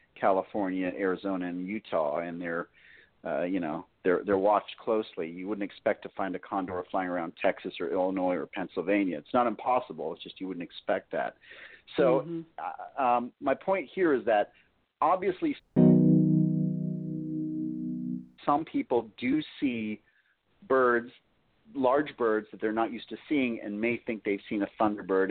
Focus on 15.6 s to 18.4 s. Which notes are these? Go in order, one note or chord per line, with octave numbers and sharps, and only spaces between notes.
D#3 F#3 B3 D#4